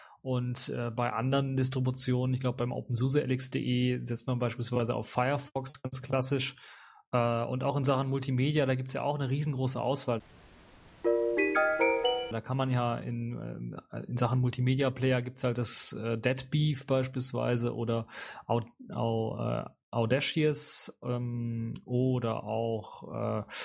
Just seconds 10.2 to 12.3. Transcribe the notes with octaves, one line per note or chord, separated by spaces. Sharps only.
F4 A#4 D5
D#4 G4 B6 D#7
D#5 G5 D#6 F6 G#6 C#7
E4 A#4 C5 A#5 C#7 D7
B4 F#5 F#7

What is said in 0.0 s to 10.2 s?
und äh, bei anderen Distributionen, ich glaube beim OpenSUSE LX.de setzt man beispielsweise auf Firefox ganz klassisch. Äh, und auch in Sachen Multimedia, da gibt's ja auch eine riesengroße Auswahl.